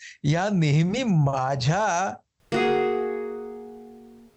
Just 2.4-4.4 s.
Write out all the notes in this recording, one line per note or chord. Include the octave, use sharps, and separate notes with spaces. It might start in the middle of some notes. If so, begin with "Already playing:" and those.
A#3 F#4 G#4